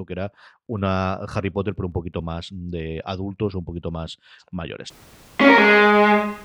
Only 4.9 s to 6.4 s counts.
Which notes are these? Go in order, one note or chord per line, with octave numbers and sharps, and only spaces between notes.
C#4
A#4
G#3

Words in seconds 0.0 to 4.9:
que era una Harry Potter, pero un poquito más de adultos o un poquito más mayores.